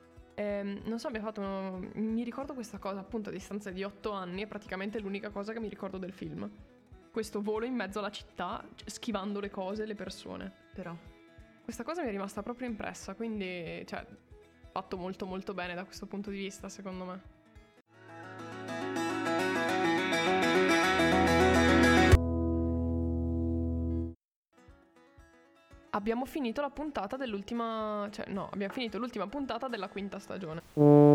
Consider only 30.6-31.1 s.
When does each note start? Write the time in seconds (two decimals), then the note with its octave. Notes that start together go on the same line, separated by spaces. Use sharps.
30.78 D3